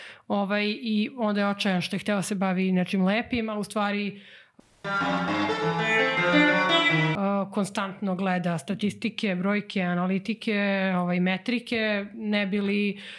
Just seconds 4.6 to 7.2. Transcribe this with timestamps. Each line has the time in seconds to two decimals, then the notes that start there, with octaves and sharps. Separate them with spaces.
4.84 G3
5.01 F2
5.28 G2
5.49 A4
5.62 E3
5.79 A3
5.99 C4
6.17 F3
6.32 D4
6.48 F#3
6.69 E4
6.90 D#3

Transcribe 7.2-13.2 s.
konstantno gleda statistike, brojke, analitike, ovaj, metrike, ne bili